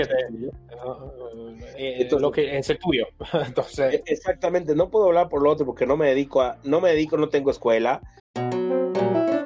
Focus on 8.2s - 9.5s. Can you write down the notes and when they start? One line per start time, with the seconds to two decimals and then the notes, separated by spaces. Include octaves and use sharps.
8.36 B2
8.52 F#3
8.70 C4
8.95 A#2 F#3 G3
9.14 E4
9.27 C#4 D4